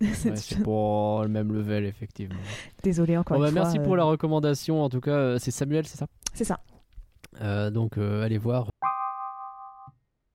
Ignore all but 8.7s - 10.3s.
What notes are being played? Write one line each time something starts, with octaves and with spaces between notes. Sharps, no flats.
G5 C6 D6 D#6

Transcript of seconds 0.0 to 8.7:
Ouais, c'est pas le même level, effectivement. désolé encore Bon, bah, une fois. merci pour euh, la recommandation. En tout cas, euh, c'est Samuel, c'est ça? C'est ça. Euh, Donc, euh, allez voir.